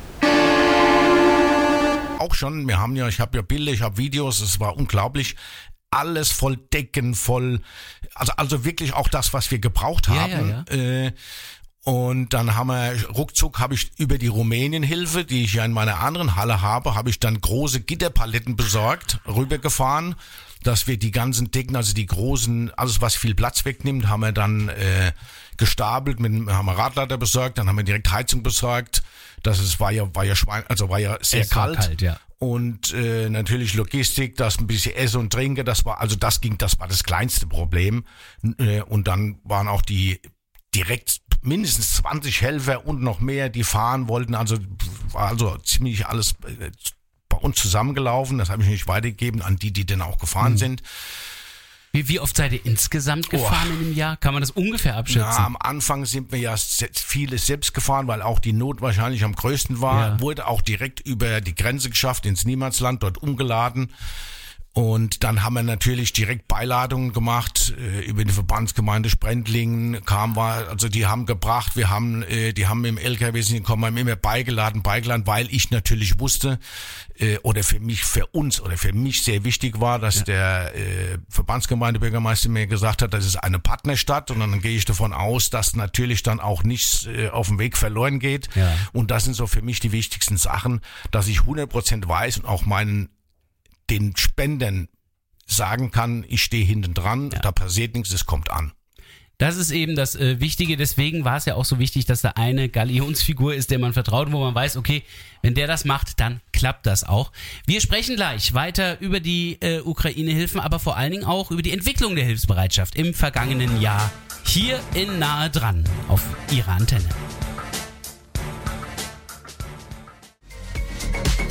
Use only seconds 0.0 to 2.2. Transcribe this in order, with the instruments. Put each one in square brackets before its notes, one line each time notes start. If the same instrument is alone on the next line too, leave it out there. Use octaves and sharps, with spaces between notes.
[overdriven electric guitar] C#4 A4 [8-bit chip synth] D4 [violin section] F4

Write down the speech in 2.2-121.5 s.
auch schon, wir haben ja, ich habe ja Bilder, ich habe Videos, es war unglaublich, alles voll Decken, voll, also, also wirklich auch das, was wir gebraucht Ja, haben. ja, Äh, und dann haben wir ruckzuck habe ich über die Rumänienhilfe, die ich ja in meiner anderen Halle habe, habe ich dann große Gitterpaletten besorgt, rübergefahren, dass wir die ganzen Decken, also die großen, alles was viel Platz wegnimmt, haben wir dann äh, gestapelt, mit haben wir Radlader besorgt, dann haben wir direkt Heizung besorgt. Das ist, war ja war ja Schwein, also war ja sehr Es war kalt. kalt, ja. Und äh, natürlich Logistik, das ein bisschen Essen und Trinken, das war also das ging, das war das kleinste Problem. Äh, und dann waren auch die direkt mindestens 20 Helfer und noch mehr, die fahren wollten. Also war also ziemlich alles äh, bei uns zusammengelaufen. Das habe ich nicht weitergegeben an die, die denn auch gefahren Mhm. sind. Wie, wie oft seid ihr insgesamt gefahren in einem Jahr? Kann man das ungefähr abschätzen? Ja, am Anfang sind wir ja vieles selbst gefahren, weil auch die Not wahrscheinlich am größten war. Ja. Wurde auch direkt über die Grenze geschafft, ins Niemandsland, dort umgeladen. Und dann haben wir natürlich direkt Beiladungen gemacht äh, über die Verbandsgemeinde Sprendlingen kam war also die haben gebracht wir haben äh, die haben im LKW sind gekommen haben immer beigeladen beigeladen weil ich natürlich wusste äh, oder für mich für uns oder für mich sehr wichtig war dass der äh, Verbandsgemeindebürgermeister mir gesagt hat das ist eine Partnerstadt und dann gehe ich davon aus dass natürlich dann auch nichts äh, auf dem Weg verloren geht Ja. und das sind so für mich die wichtigsten Sachen dass ich 100% weiß und auch meinen den Spendern sagen kann, ich stehe hinten dran, da passiert nichts, es kommt an. Das ist eben das äh, Wichtige. Deswegen war es ja auch so wichtig, dass da eine Galionsfigur ist, der man vertraut, wo man weiß, okay, wenn der das macht, dann klappt das auch. Wir sprechen gleich weiter über die äh, Ukraine-Hilfen, aber vor allen Dingen auch über die Entwicklung der Hilfsbereitschaft im vergangenen Jahr hier in Nahe dran auf Ihrer Antenne.